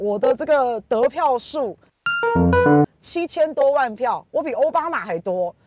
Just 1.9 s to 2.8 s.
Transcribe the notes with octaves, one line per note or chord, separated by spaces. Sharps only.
F6
A#4
F2
B4
D3